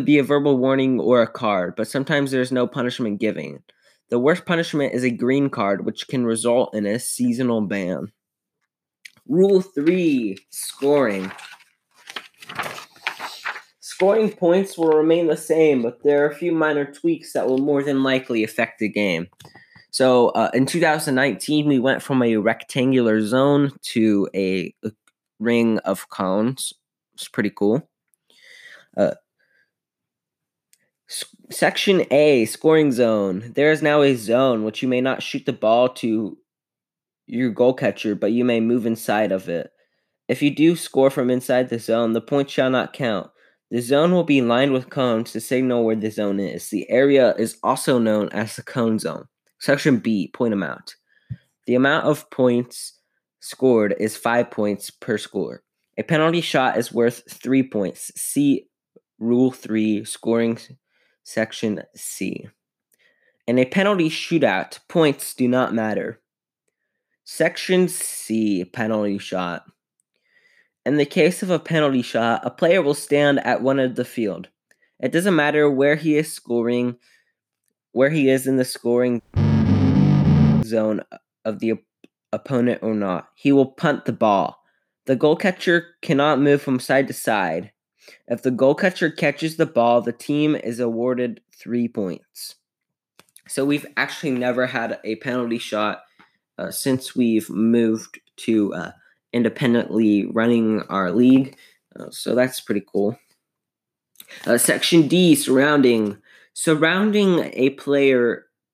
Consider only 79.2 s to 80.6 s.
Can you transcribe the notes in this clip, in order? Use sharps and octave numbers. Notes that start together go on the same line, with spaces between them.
G2 D3 A3
G2 D3 G3 C4
D3 G3 D4
F2 D3 F3 A3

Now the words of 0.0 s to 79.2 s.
be a verbal warning or a card, but sometimes there's no punishment given. The worst punishment is a green card, which can result in a seasonal ban. Rule 3, scoring. Scoring points will remain the same, but there are a few minor tweaks that will more than likely affect the game. So uh, in 2019, we went from a rectangular zone to a, a ring of cones. It's pretty cool. Uh, section A, scoring zone. There is now a zone which you may not shoot the ball to your goal catcher, but you may move inside of it. If you do score from inside the zone, the point shall not count. The zone will be lined with cones to signal where the zone is. The area is also known as the cone zone. Section B, point amount. The amount of points scored is five points per score. A penalty shot is worth three points. See Rule 3, scoring section C. In a penalty shootout, points do not matter. Section C, penalty shot. In the case of a penalty shot, a player will stand at one of the field. It doesn't matter where he is scoring where he is in the scoring